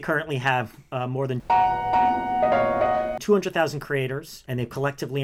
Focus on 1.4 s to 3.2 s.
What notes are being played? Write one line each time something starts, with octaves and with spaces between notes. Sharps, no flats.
F#5 A#5
F#5 A#5
D#5
C#5 F5
D#5 F#5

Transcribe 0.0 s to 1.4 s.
currently have uh, more than